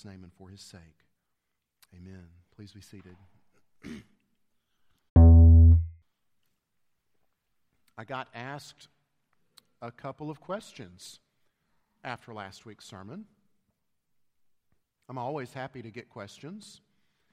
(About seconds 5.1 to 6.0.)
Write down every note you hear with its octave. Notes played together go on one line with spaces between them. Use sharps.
E2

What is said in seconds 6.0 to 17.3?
I got asked a couple of questions after last week's sermon. I'm always happy to get questions.